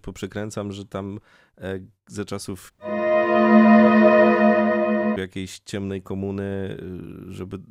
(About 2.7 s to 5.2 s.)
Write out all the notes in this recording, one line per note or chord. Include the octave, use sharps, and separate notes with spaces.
A3 F4 B4 D#5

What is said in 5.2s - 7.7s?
jakiejś ciemnej komuny, e, żeby